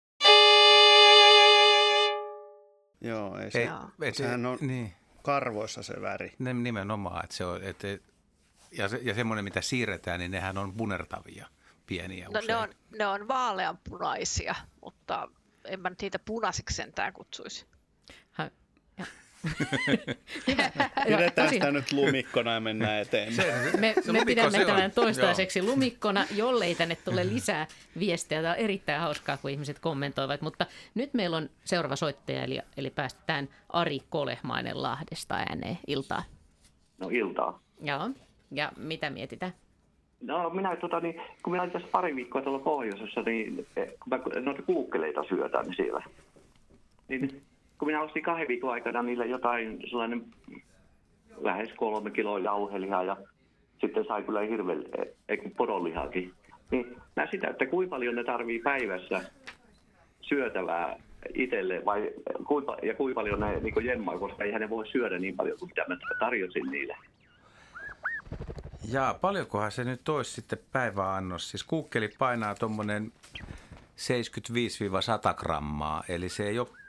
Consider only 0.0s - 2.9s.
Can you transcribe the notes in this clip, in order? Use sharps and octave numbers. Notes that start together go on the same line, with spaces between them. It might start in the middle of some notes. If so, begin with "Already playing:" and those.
G#4 D5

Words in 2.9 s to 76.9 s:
Joo, ei se, Ei, et, sehän on niin. karvoissa se väri. Nimenomaan, että se on, että, ja, se, ja semmoinen, mitä siirretään, niin nehän on punertavia, pieniä No usein. ne on, ne on vaaleanpunaisia, mutta en mä nyt niitä punaisiksi sentään kutsuisi. Pidetään sitä nyt lumikkona ja mennään eteenpäin. Me, Se me pidämme se tämän toistaiseksi lumikkona, jollei tänne tule lisää viestejä. Tämä on erittäin hauskaa, kun ihmiset kommentoivat. Mutta nyt meillä on seuraava soittaja, eli, eli päästetään Ari Kolehmainen Lahdesta ääneen iltaa. No iltaa. Joo. Ja mitä mietitään? No minä, tota, niin, kun minä olin tässä pari viikkoa tuolla pohjoisessa, niin eh, kun mä noita kuukkeleita syötän niin siellä. Niin kun minä ostin kahden viikon aikana niille jotain sellainen lähes kolme kiloa jauhelihaa ja sitten sai kyllä hirveän, ei kun poronlihaakin. Niin mä sitä, että kuinka paljon ne tarvii päivässä syötävää itselle vai kuinka, ja kuinka paljon ne niin jemmaa, koska eihän ne voi syödä niin paljon kuin mitä mä tarjosin niille. Jaa, paljonkohan se nyt olisi sitten päiväannos? Siis kuukkeli painaa tuommoinen 75-100 grammaa, eli se ei ole